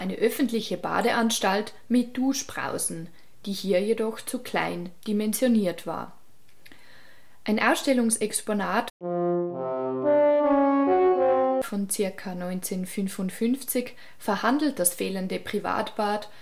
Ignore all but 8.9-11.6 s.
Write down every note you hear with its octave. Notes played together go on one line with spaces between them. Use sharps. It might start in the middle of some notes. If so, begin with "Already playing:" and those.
F3
C3
D4
C#4
F#4
C4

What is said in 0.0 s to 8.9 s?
eine öffentliche Badeanstalt mit Duschbrausen, die hier jedoch zu klein dimensioniert war. Ein Ausstellungsexponat